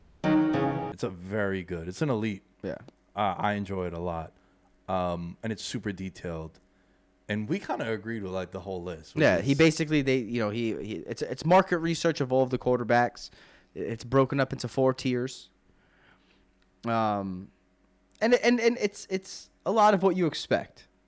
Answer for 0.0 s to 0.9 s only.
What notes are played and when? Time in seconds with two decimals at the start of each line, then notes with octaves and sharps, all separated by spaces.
0.24 D#3 F#3
0.53 C#3 E3